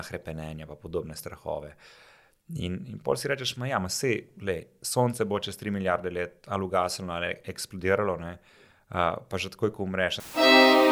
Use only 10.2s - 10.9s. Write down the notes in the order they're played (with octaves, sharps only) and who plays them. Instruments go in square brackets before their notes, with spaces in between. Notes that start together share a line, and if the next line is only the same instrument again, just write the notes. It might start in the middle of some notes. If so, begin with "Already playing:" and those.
[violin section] C4 D#4 G4 E5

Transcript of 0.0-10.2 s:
krepenja, pa podobne strahove. In, in pol si rečeš, da ja, se le, sonce bo čez 3 milijarde let ali ugasnilo ali eksplodiralo, ne? pa že takoj, ko umreš